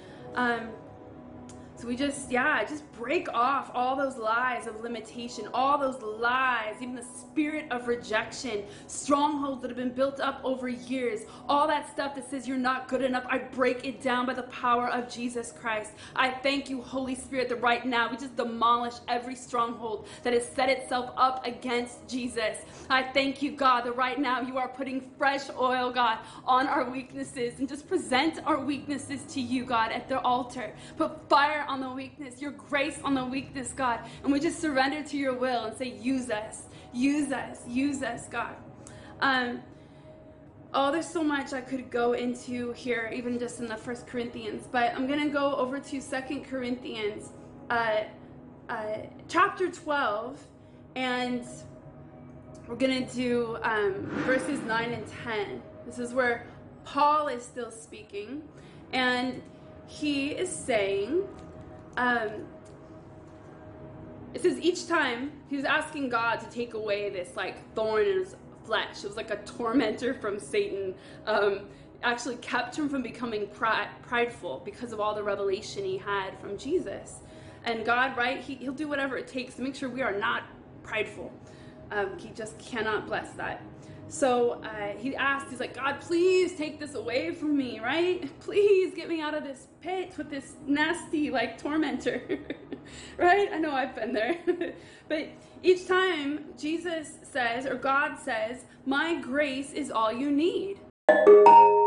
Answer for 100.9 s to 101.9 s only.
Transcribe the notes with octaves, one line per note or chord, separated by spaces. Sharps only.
D#5
G#4
A#5